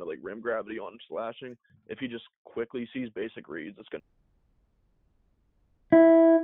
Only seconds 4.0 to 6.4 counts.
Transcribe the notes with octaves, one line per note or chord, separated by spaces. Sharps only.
E4